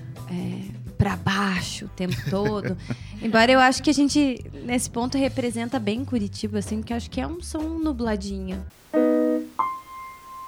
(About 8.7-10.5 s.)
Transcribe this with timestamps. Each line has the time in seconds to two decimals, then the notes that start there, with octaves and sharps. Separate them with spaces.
8.93 B3 D#4
9.59 C6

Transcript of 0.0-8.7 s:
é, pra baixo o tempo todo. Embora eu acho que a gente, nesse ponto, representa bem Curitiba, assim, porque eu acho que é um som nubladinho.